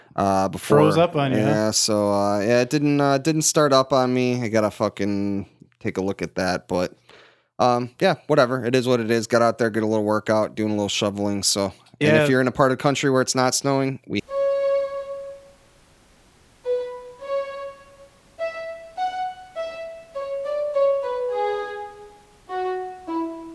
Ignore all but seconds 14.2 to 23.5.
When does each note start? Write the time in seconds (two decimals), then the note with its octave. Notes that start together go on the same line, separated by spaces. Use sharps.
14.30 C#5
16.64 B4
17.22 C#5
18.39 E5
18.97 F#5
19.56 E5
20.15 C#5
20.44 D5
20.74 C#5
21.02 B4
21.31 G#4
22.49 F#4
23.07 E4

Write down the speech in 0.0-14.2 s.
Uh, before Froze up on you, huh? yeah. So uh, yeah, it didn't uh, didn't start up on me. I gotta fucking take a look at that. But um, yeah, whatever. It is what it is. Got out there, get a little workout, doing a little shoveling. So and if you're in a part of the country where it's not snowing, we